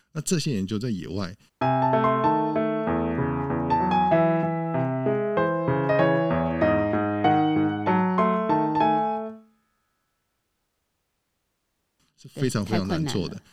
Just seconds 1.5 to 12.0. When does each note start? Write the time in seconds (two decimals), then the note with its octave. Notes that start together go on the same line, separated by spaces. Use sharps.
1.61 C3 G#5
1.82 A5
1.93 A3
2.04 C6
2.24 D#3 A5
2.56 A3
2.87 E2
3.18 C#3
3.50 E2
3.70 A5
3.80 F#3
3.91 G#5
4.11 E3 E5
4.43 E3
4.74 C3
5.06 G#3
5.37 E3 C5
5.68 C#3
5.89 D#5
5.99 E3 C#5
6.30 E2
6.61 G#2 D#5
6.93 G#2
7.24 D#3 F#5
7.56 G#2
7.86 F#3 A5
8.18 A3 C6
8.49 D#3 A5
8.75 A5
8.80 A3 G#5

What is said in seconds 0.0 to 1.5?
那这些研究在野外